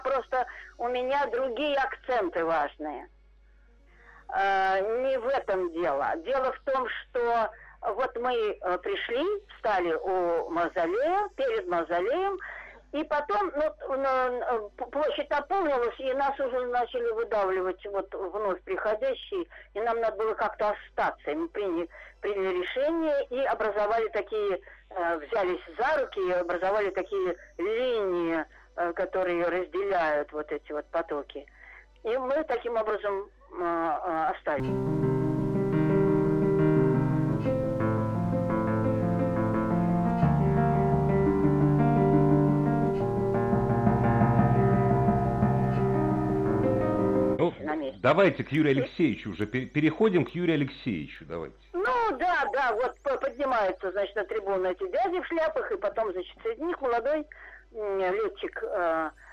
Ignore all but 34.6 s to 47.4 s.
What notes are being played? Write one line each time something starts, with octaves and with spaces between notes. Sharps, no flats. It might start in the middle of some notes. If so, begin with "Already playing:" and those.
Already playing: C3
G3
D#3
C3
D#3
G3
G3
D#3
G3
D#3
D#3
G3
D#3
C3
C3
D#3
A2
C4
A2
A2
A2
F3
C4
A2
A2
C4
F3
C4
A2
A2
F3
F3
A#3
D2
G3
A#3
G3
D2
G3
D3
D3
D3
A#3
G3
D3
D3
G3
A#3
G3
A#2
G3
A#2
C2
A#2
C2
A#2
C2
C2
G3
G3
C2
C2
A#2
C2
G3
G3
D#4
G3
G3
A2
C4
D#4
G3
C4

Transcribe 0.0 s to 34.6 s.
просто, у меня другие акценты важные. Э, не в этом дело. Дело в том, что вот мы э, пришли, встали у мавзолея, перед мавзолеем, и потом ну, площадь наполнилась, и нас уже начали выдавливать вот вновь приходящие, и нам надо было как-то остаться. И мы приняли, приняли решение и образовали такие, э, взялись за руки и образовали такие линии, которые разделяют вот эти вот потоки. И мы таким образом э, остались